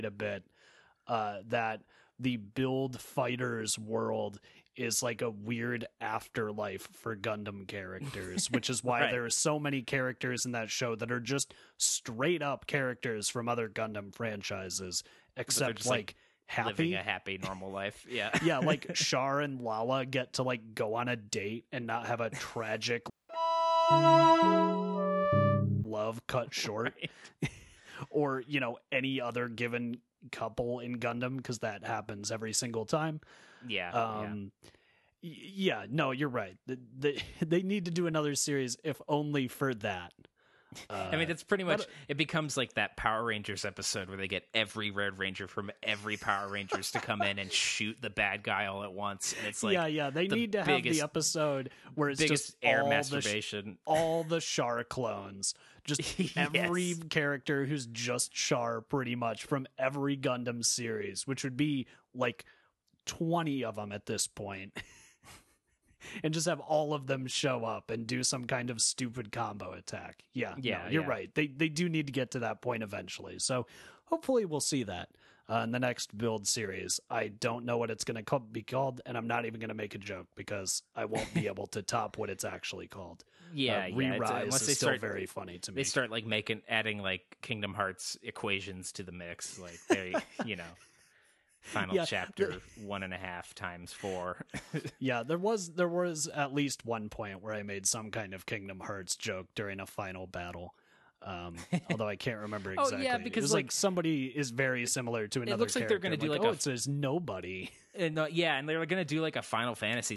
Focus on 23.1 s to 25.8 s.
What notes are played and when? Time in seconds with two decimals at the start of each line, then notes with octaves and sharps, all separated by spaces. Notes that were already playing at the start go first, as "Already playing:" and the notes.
23.33 E5 B5
23.91 D3 E4
24.42 F#3 G#4
24.97 D5
25.32 G#2 C#3 G3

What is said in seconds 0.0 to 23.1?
a bit. Uh, that the build fighters world is like a weird afterlife for Gundam characters, which is why Right. there are so many characters in that show that are just straight up characters from other Gundam franchises, except like, like, living happy. a happy normal life. Yeah, yeah, like Char and Lalah get to like go on a date and not have a tragic